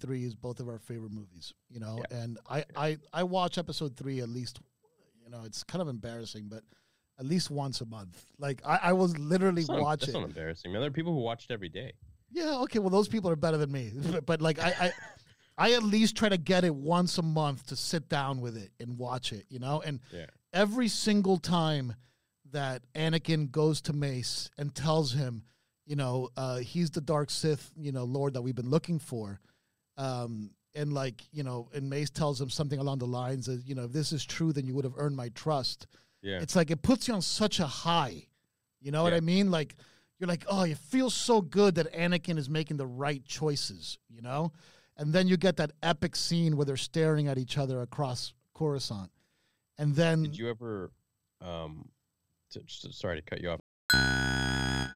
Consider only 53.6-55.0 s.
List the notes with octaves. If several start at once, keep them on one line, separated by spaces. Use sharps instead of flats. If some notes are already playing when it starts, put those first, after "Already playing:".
C2 F#6 G#6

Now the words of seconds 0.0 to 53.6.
three is both of our favorite movies. You know, Yeah. and I, I I watch episode three at least. You know, it's kind of embarrassing, but at least once a month. Like I, I was literally That's not, watching. that's not embarrassing. Man, there are people who watched every day. Yeah, okay. Well, those people are better than me, but like I, I, I at least try to get it once a month to sit down with it and watch it. You know, and Yeah. every single time that Anakin goes to Mace and tells him, you know, uh, he's the dark Sith, you know, Lord that we've been looking for, um, and like, you know, and Mace tells him something along the lines of, you know, if this is true, then you would have earned my trust. Yeah. It's like it puts you on such a high. You know what I mean? Like you're like, oh, you feel so good that Anakin is making the right choices, you know? And then you get that epic scene where they're staring at each other across Coruscant. And then Did you ever? Um, t- s- sorry to cut you off.